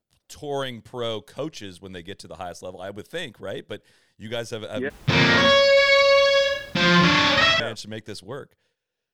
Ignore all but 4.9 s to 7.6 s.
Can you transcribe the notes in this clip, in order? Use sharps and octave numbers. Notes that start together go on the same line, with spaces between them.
F2 A#3
C#5
F3 C5
D4 C#5
D#5 E5